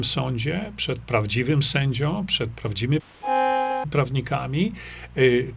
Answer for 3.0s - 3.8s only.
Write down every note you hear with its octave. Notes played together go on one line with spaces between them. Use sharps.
C4 G#5